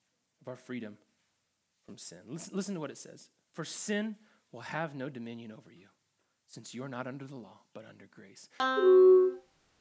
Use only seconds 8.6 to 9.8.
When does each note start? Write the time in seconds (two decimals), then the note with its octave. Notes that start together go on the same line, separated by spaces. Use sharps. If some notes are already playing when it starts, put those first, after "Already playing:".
Already playing: C4
8.77 G#4
8.81 F#4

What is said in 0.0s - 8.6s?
of our freedom from sin. Listen, listen to what it says For sin will have no dominion over you, since you're not under the law, but under grace.